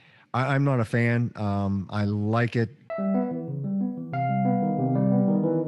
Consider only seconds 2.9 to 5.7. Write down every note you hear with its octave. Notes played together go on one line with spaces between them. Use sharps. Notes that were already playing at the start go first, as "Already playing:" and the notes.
Already playing: E5
G3
B3
E3
C#3
G3
B3
E3
C3 F5
G3
B3
D#3
C3
G3
B3
D#3
E3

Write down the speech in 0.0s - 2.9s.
I, I'm not a fan. Um, I like it